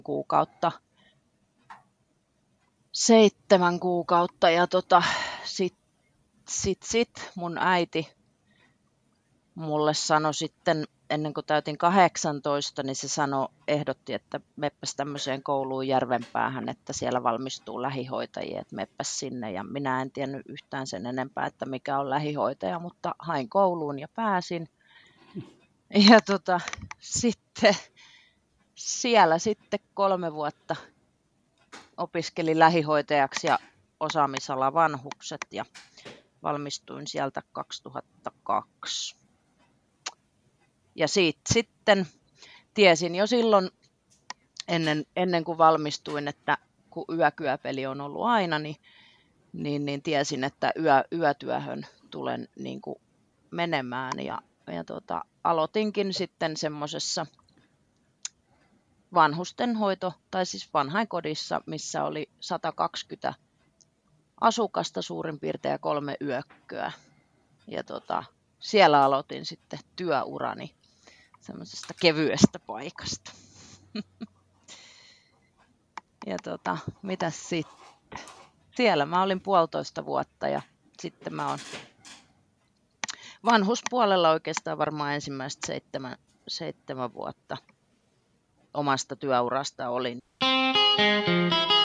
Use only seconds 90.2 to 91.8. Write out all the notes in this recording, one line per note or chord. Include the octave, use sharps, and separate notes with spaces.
C4
G#4
G#3
F3
E4
G#4